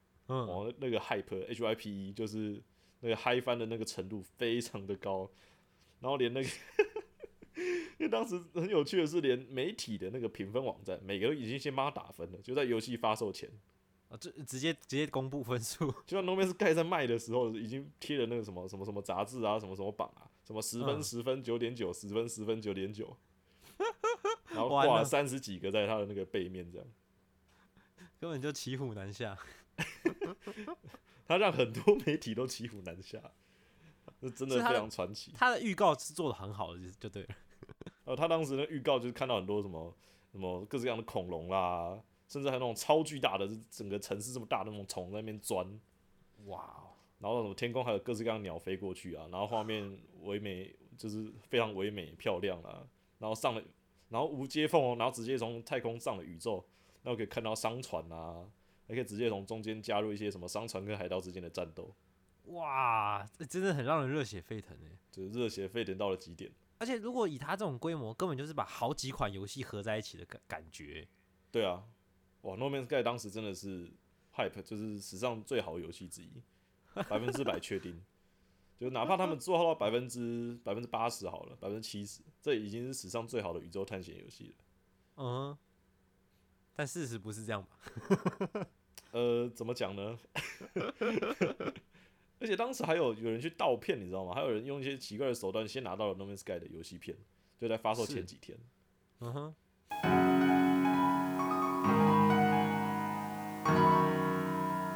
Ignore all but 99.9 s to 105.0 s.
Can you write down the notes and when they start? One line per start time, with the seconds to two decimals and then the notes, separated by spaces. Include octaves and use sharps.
99.91 G#5
100.03 F#2 C#3 F#5
100.41 F#5
100.49 G#5
100.85 G#5
100.94 B5
101.39 C#6
101.51 D#6
101.62 C#6
101.84 G#2 D#3 C#6
102.00 G#5
102.07 B5
102.30 F#5
102.52 G#5
103.65 F#2 D#3 C#6
103.76 B5
103.87 C#6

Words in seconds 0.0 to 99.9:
嗯，哦，那个 hype H Y P E 就是 那个嗨翻的那个程度非常的高，然后连那个，因为当时很有趣的是，连媒体的那个评分网站，每个都已经先帮他打分了，就在游戏发售前，啊，就直接直接公布分数。就像 No Man's Sky 在卖的时候，已经贴了那个什么什么什么杂志啊，什么什么榜啊，什么十分嗯。十分九点九，十分十分九点九，然后挂了。三十几个在他的那个背面，这样，根本就骑虎难下。他让很多媒体都骑虎难下，这真的非常传奇。他的预告是做的很好的，就就对了。呃， 他当时的预告就是看到很多什么什么各式各样的恐龙啦，甚至还有那种超巨大的，整个城市这么大的那种虫在那边钻。哇哦，然后什么天空还有各式各样的鸟飞过去啊，然后画面唯美，就是非常唯美漂亮啦。然后上了，然后无接缝哦，然后直接从太空上了宇宙，然后可以看到商船啊，还可以直接从中间加入一些什么商船跟海盗之间的战斗，哇，这真的很让人热血沸腾哎！就是热血沸腾到了极点。而且如果以它这种规模，根本就是把好几款游戏合在一起的感感觉。对啊，哇，No Man's Sky 当时真的是 hype，就是史上最好的游戏之一，百分之百确定。就哪怕他们做到百分之百分之八十好了，百分之七十，这已经是史上最好的宇宙探险游戏了。嗯，但事实不是这样吧？呃，怎么讲呢？而且当时还有有人去盗片，你知道吗？还有人用一些奇怪的手段先拿到了《No Man's Sky》的游戏片，就在发售前几天。嗯哼，